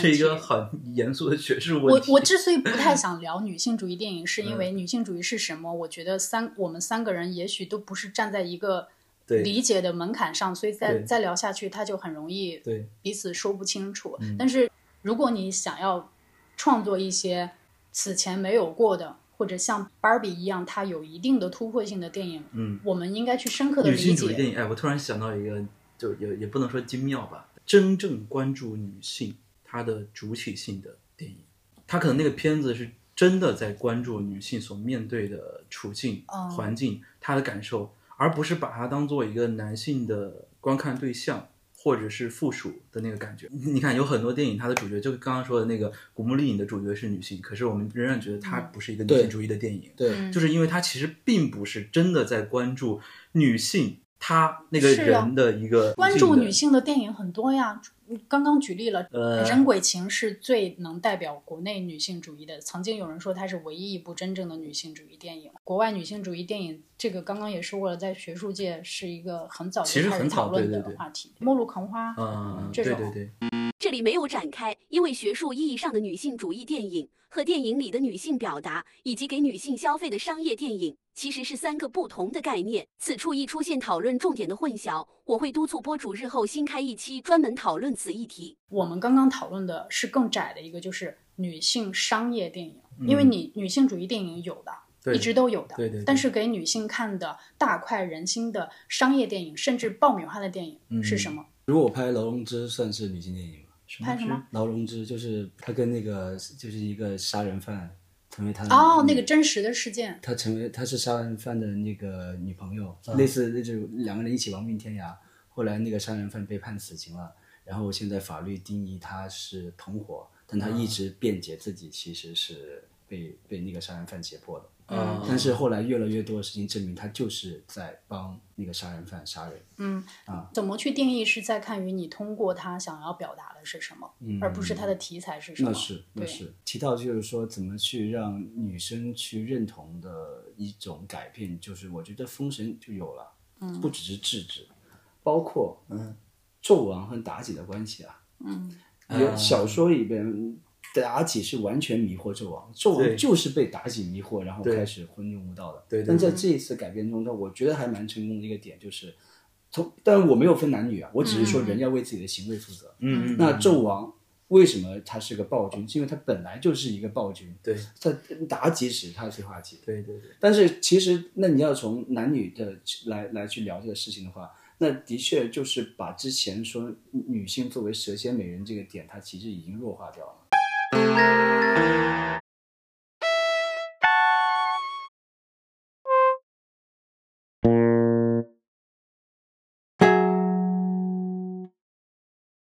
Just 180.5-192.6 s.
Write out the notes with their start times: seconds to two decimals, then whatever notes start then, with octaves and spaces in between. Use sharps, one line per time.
180.52 G5 G#5 G#6
180.92 C3 A3 A4
181.15 A#4 A#5 G#6 A#6
181.62 A6
181.75 D#2 E3
183.22 E5
184.04 F#5 A5 C#6
186.08 C5
187.65 A#2
190.01 F#3 G#4 E5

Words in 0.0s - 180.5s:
是一个很严肃的学术问题。我我之所以不太 想聊女性主义电影，是因为女性主义是什么？我觉得三我们三个人也许都不是站在一个理解的门槛上，所以再再聊下去，他就很容易对彼此说不清楚。但是如果你想要创作一些此前没有过的。或者像芭比一样，它有一定的突破性的电影，嗯，我们应该去深刻的理解。女性主义电影，哎，我突然想到一个，就也也不能说精妙吧，真正关注女性她的主体性的电影，她可能那个片子是真的在关注女性所面对的处境、环境、她的感受，而不是把它当做一个男性的观看对象。或者是附属的那个感觉，你看有很多电影，它的主角就刚刚说的那个《古墓丽影》的主角是女性，可是我们仍然觉得它不是一个女性主义的电影，对，就是因为它其实并不是真的在关注女性。他那个人的一个关注女性的电影很多呀，刚刚举例了，《人鬼情》是最能代表国内女性主义的。曾经有人说它是唯一一部真正的女性主义电影。国外女性主义电影，这个刚刚也说过了，在学术界是一个很早就开始讨论的话题，《末路狂花》嗯，这种。对对对。这里没有展开，因为学术意义上的女性主义电影和电影里的女性表达，以及给女性消费的商业电影，其实是三个不同的概念。此处一出现讨论重点的混淆，我会督促播主日后新开一期专门讨论此议题。我们刚刚讨论的是更窄的一个，就是女性商业电影，因为你女性主义电影有的，一直都有的，对对。但是给女性看的大快人心的商业电影，甚至爆米花的电影是什么？如果我拍《劳荣枝》算是女性电影吗？拍什么？劳荣枝就是他跟那个就是一个杀人犯成为他哦，那个真实的事件。他成为他是杀人犯的那个女朋友，类似那种两个人一起亡命天涯。后来那个杀人犯被判死刑了，然后现在法律定义他是同伙，但他一直辩解自己其实是被被那个杀人犯胁迫的。嗯，但是后来越来越多的事情证明，他就是在帮那个杀人犯杀人。嗯。啊，怎么去定义是在看于你通过他想要表达的是什么，而不是他的题材是什么。那是那是。提到就是说怎么去让女生去认同的一种改变，就是我觉得《封神》就有了，嗯，不只是制止，包括嗯，纣王和妲己的关系啊，嗯，有小说里边。妲己是完全迷惑纣王，纣王就是被妲己迷惑，然后开始昏庸无道的。对，但在这一次改编中，那我觉得还蛮成功的一个点就是，从，但我没有分男女啊，我只是说人要为自己的行为负责。嗯，那纣王为什么他是个暴君？是因为他本来就是一个暴君。对，他妲己使他催化剂。对对对。但是其实，那你要从男女的来来去聊这个事情的话，那的确就是把之前说女性作为蛇蝎美人这个点，它其实已经弱化掉了。